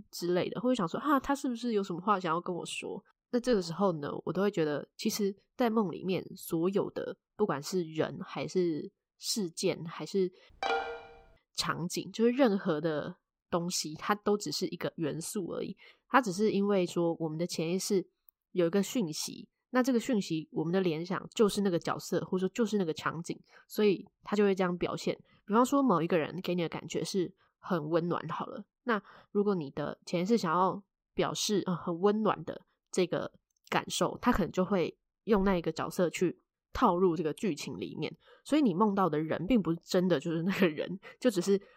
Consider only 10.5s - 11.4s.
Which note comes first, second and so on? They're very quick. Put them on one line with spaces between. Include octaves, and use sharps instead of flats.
G5 E5 A#4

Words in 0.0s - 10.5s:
之类的，或者想说啊，他是不是有什么话想要跟我说？那这个时候呢，我都会觉得，其实，在梦里面所有的，不管是人还是事件还是